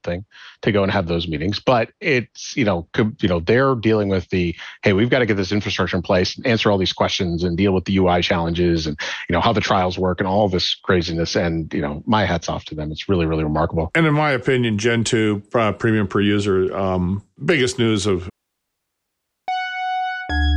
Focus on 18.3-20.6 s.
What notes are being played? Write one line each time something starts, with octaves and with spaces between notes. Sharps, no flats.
F#5
D2 G#6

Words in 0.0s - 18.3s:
thing to go and have those meetings but it's you know co- you know they're dealing with the hey we've got to get this infrastructure in place and answer all these questions and deal with the UI challenges and you know how the trials work and all of this craziness and you know my hats off to them it's really really remarkable and in my opinion Gen 2 uh, premium per user um, biggest news of,